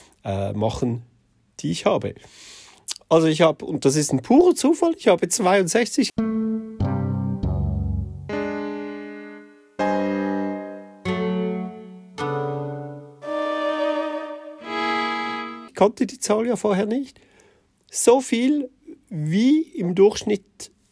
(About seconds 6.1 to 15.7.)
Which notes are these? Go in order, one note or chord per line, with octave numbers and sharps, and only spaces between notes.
A3
G2 C3 G3
C#2 F#2
G#3 D4
G2 C5 D#5 G#5
F#3 A3
C#3 B3 D4 A4
D#4 D5
A#3 E4 G#4